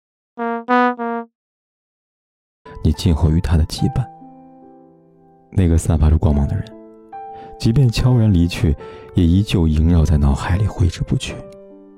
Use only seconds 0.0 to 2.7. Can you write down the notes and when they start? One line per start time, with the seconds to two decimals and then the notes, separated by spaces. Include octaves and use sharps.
0.39 A#3
0.69 B3
0.99 A#3